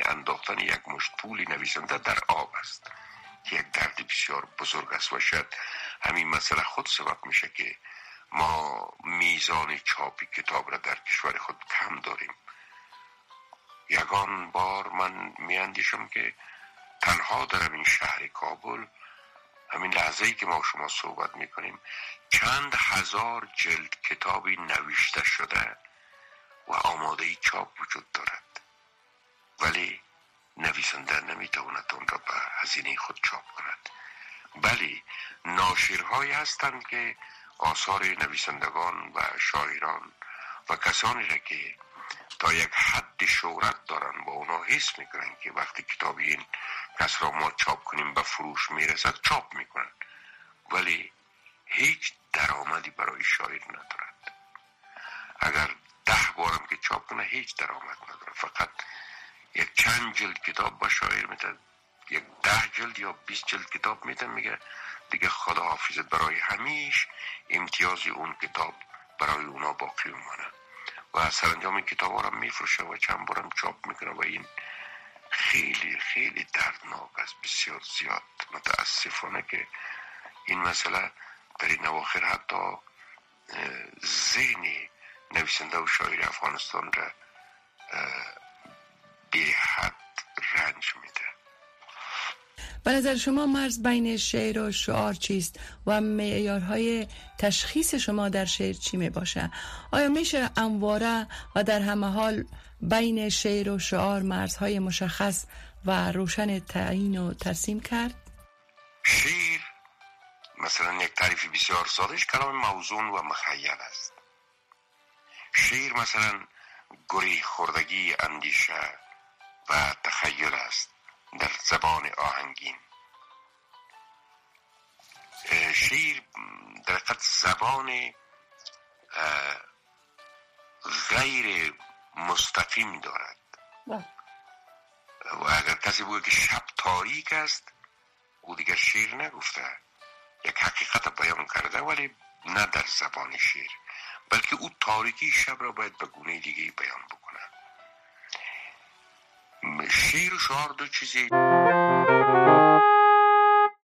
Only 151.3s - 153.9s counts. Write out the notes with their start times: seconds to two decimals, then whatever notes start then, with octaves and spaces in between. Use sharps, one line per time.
151.32 C3 F4
151.50 F3
151.65 A#4
151.69 F3 C5
151.88 C3
152.08 C3 A#4
152.20 G#4
152.26 C3
152.33 F#4
152.45 D#3 G#4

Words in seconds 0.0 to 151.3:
انداختن یک مشت پولی نویسنده در آب است که یک درد بسیار بزرگ است و شاید همین مسئله خود سبب میشه که ما میزان چاپی کتاب را در کشور خود کم داریم. یگان بار من میاندیشم که تنها در این شهر کابل همین لحظه ای که ما شما صحبت می‌کنیم چند هزار جلد کتابی نوشته شده و آماده چاپ وجود دارد. ولی نویسنده نمی‌تواند آن را به هزینه خود چاپ کند. بلی ناشرهایی هستند که آثار نویسندگان و شاعران و کسانی را که تا یک حد شهرت دارن با اونا حس می‌کنن که وقتی کتاب این کس را ما چاپ کنیم به فروش می‌رسد چاپ می‌کنن. ولی هیچ درآمدی برای شاعر ندارد. اگر ده بارم که چاپ کنه هیچ درآمد نداره فقط یک چند جلد کتاب با شاعر میده یک ده جلد یا بیست جلد کتاب میده میگه دیگه خدا حافظت برای همیش امتیاز اون کتاب برای اونا باقی میمانه و سرانجام کتاب را میفروشه و چند بارم چاپ می‌کنه و این خیلی خیلی دردناک است بسیار زیاد. متاسفانه که این مسئله در این اواخر حتی ذهن نویسنده و شاعر افغانستان را به حد رنج میده. به نظر شما مرز بین شعر و شعار چیست و معیارهای تشخیص شما در شعر چی می باشه؟ آیا میشه انواره و در همه حال بین شعر و شعار مرزهای مشخص و روشن تعیین و ترسیم کرد؟ شعر مثلا یک تعریف بسیار سادش کلام موزون و مخیل است. شعر مثلا گری خوردگی اندیشه و تخیل است. در زبان آهنگین. شعر در حقیقت زبان غیر مستقیم دارد. بله. و اگر کسی بگه که شب تاریک است او دیگر شعر نگفته. یک حقیقت بیان کرده ولی نه در زبان شعر بلکه او تاریکی شب را باید به گونه دیگه بیان بکنه شعر و شعار دو چیزی